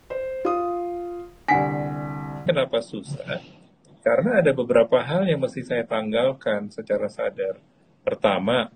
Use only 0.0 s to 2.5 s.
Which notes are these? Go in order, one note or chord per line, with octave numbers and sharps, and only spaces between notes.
C5
F4 D#6
C2 D3 F#5 G#5 B6